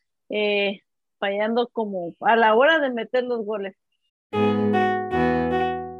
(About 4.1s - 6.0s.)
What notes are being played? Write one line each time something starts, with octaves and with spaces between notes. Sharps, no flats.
G#2 G#3 B3 G#4
F#4
E2 E3 B3 F#4
F#4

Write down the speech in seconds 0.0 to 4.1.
eh, fallando como a la hora de meter los goles.